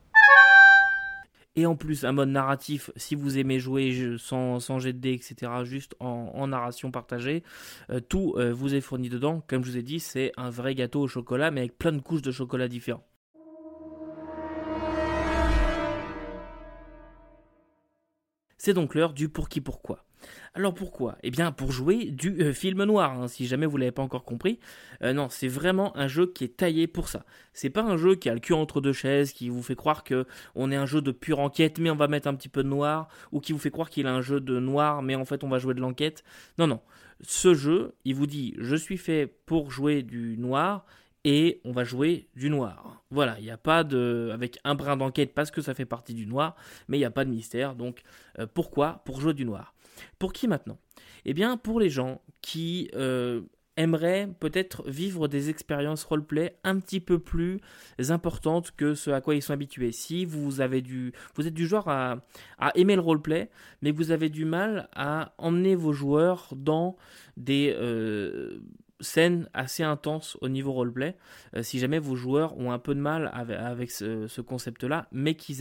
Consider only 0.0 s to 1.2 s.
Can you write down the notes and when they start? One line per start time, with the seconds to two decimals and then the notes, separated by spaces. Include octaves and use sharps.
0.16 A5
0.22 G#5
0.29 C#5
0.36 G5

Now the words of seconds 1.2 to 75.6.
Et en plus, un mode narratif si vous aimez jouer sans, sans de dés, etc., juste en, narration partagée. Euh, tout euh, vous est fourni dedans. Comme je vous ai dit, c'est un vrai gâteau au chocolat, mais avec plein de couches de chocolat différents. C'est donc l'heure du pour qui pourquoi. Alors pourquoi? Eh bien pour jouer du euh, film noir, hein, si jamais vous l'avez pas encore compris. Euh, non, c'est vraiment un jeu qui est taillé pour ça. C'est pas un jeu qui a le cul entre deux chaises, qui vous fait croire que on est un jeu de pure enquête, mais on va mettre un petit peu de noir, ou qui vous fait croire qu'il est un jeu de noir, mais en fait on va jouer de l'enquête. Non, non. Ce jeu, il vous dit, je suis fait pour jouer du noir, et on va jouer du noir. Voilà, il n'y a pas de. avec un brin d'enquête parce que ça fait partie du noir, mais il n'y a pas de mystère. Donc euh, pourquoi? Pour jouer du noir. Pour qui maintenant? Eh bien pour les gens qui euh, aimeraient peut-être vivre des expériences roleplay un petit peu plus importantes que ce à quoi ils sont habitués. Si vous avez du, vous êtes du genre à, aimer le roleplay, mais vous avez du mal à emmener vos joueurs dans des euh, scène assez intense au niveau roleplay. Euh, si jamais vos joueurs ont un peu de mal avec, ce, concept-là, mais qu'ils